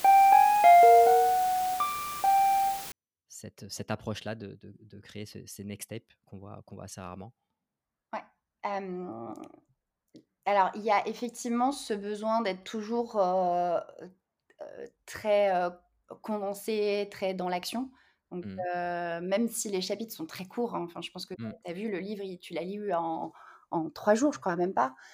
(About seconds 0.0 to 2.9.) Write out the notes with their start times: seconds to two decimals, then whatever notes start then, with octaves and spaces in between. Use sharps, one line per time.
0.04 G5
0.32 G#5
0.64 F5
0.83 A#4
1.07 F#5
1.80 D6
2.24 G5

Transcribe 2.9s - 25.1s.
cette cette approche-là de de de créer ce ces next steps qu'on voit qu'on voit assez rarement? Ouais. Alors il y a effectivement ce besoin d'être toujours, très, condensé, très dans l'action. Donc Mmh. même si les chapitres sont très courts, hein, enfin je pense que Mmh. tu as vu le livre, tu l'as lu en en 3 jours, je crois, même pas.